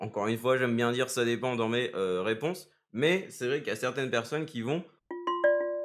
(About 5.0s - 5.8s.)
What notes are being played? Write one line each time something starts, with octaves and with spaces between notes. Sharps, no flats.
F4
F4 C6
F4 D5
F4